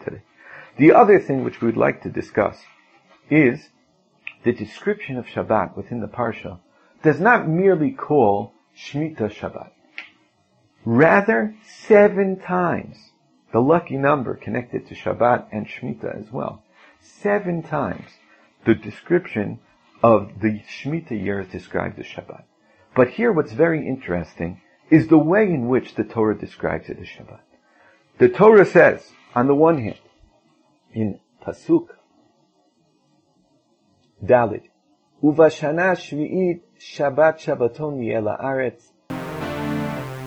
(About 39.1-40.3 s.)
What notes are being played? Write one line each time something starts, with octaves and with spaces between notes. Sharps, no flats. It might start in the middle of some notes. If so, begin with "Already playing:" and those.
Already playing: F2 C3 D#3
F2 D3 A3 D4
C3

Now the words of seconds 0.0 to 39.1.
today. The other thing which we would like to discuss is the description of Shabbat within the Parsha does not merely call Shemitah Shabbat. Rather, seven times, the lucky number connected to Shabbat and Shemitah as well, seven times the description of the Shemitah year is described as Shabbat. But here what's very interesting is the way in which the Torah describes it as Shabbat. The Torah says, on the one hand, in Pasuk Dalet, Uvashana Shvi'it Shabbat Shabbaton Yela Aretz